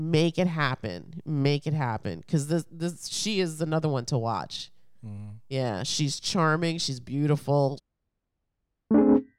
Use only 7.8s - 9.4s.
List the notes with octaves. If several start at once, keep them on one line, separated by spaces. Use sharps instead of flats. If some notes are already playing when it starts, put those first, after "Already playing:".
A3 C4 D4 G#4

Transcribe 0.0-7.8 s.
Make it happen. Make it happen because this this she is another one to watch. Yeah, she's charming. She's beautiful.